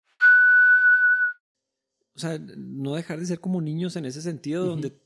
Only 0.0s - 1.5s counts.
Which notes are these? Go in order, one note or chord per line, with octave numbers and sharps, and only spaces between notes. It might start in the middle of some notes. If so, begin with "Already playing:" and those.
F#6